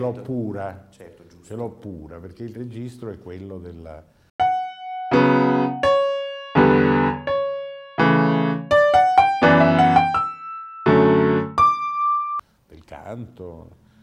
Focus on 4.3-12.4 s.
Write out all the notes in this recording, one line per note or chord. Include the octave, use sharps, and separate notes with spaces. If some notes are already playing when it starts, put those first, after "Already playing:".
F#5
C#3 F#3 B3
C#5
E2 D3 G3 B3
C#5
C#3 E3 A3
D5
F#5
G5
F#2 E3 B3 D5
E5
F#5
G5
E6
F#2 D3 F#3 A3
D6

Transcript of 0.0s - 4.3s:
l'ho certo. pura, Certo, giusto. ce l'ho pura, perché il registro è quello della-